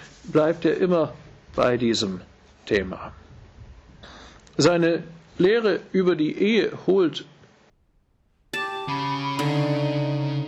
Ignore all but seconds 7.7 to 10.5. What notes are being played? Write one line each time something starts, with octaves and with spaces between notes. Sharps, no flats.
G4 A5
C#3 B5
D3 D#4